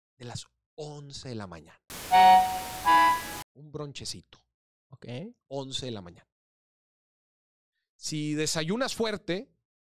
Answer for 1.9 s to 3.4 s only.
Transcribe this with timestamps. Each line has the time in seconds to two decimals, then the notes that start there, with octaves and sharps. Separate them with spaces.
2.13 F#5 A#5
2.86 G#5 B5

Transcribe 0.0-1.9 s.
de las 11 de la mañana.